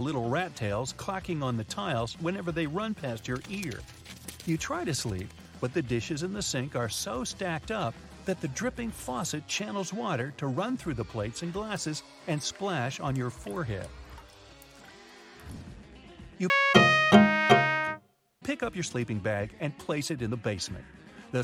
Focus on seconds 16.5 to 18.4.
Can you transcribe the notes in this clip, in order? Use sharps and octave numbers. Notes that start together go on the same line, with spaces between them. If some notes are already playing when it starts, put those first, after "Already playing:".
Already playing: C#5
C#3 F3 A#3 F4 D#5
D#3 G#3 D#4 F4
C#3 A#3 F4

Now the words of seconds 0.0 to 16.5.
little rat tails clacking on the tiles whenever they run past your ear. You try to sleep, but the dishes in the sink are so stacked up that the dripping faucet channels water to run through the plates and glasses and splash on your forehead. You